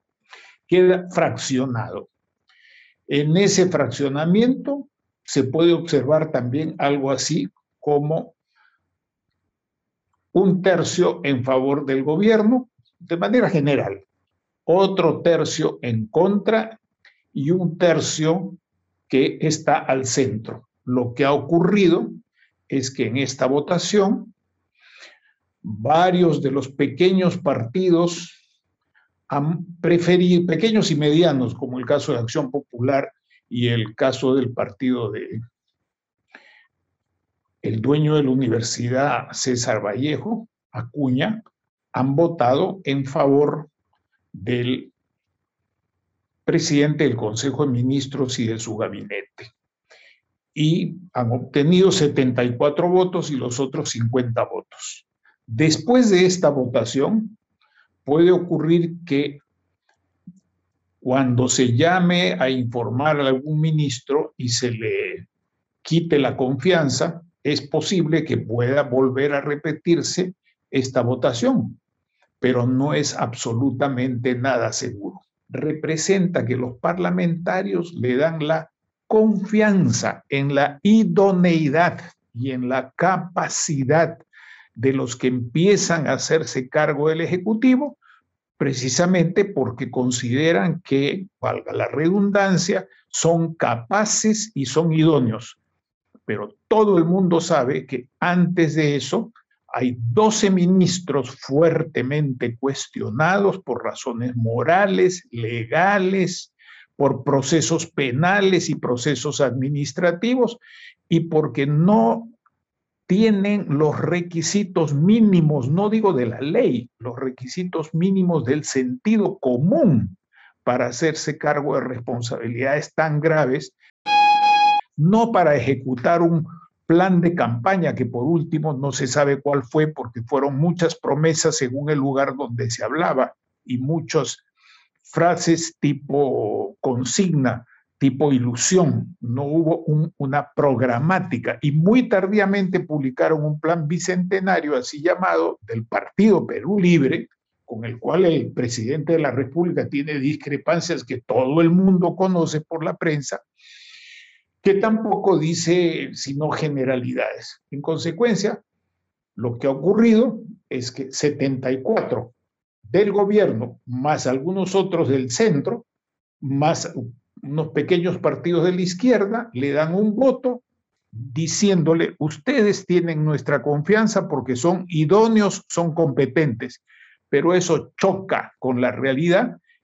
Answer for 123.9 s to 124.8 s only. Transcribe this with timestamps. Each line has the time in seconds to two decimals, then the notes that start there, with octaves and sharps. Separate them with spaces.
124.07 G#5
124.43 G#5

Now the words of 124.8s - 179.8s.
no para ejecutar un plan de campaña, que por último no se sabe cuál fue porque fueron muchas promesas según el lugar donde se hablaba y muchas frases tipo consigna, tipo ilusión. No hubo una programática y muy tardíamente publicaron un plan bicentenario así llamado del Partido Perú Libre, con el cual el presidente de la República tiene discrepancias que todo el mundo conoce por la prensa, que tampoco dice sino generalidades. En consecuencia, lo que ha ocurrido es que 74 del gobierno, más algunos otros del centro, más unos pequeños partidos de la izquierda, le dan un voto diciéndole, ustedes tienen nuestra confianza porque son idóneos, son competentes, pero eso choca con la realidad